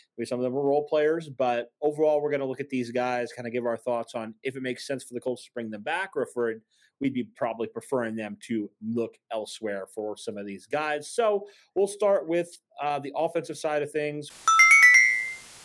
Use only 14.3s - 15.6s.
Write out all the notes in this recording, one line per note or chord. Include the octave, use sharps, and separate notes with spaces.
E6
C7
C#7
B6
C7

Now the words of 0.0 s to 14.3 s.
Maybe some of them were role players. But overall, we're going to look at these guys, kind of give our thoughts on if it makes sense for the Colts to bring them back, or if we're, we'd be probably preferring them to look elsewhere for some of these guys. So we'll start with uh, the offensive side of things.